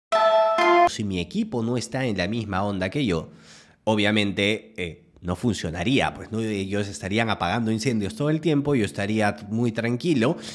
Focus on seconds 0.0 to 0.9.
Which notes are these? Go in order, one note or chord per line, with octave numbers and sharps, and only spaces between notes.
E5 A5
F4 C6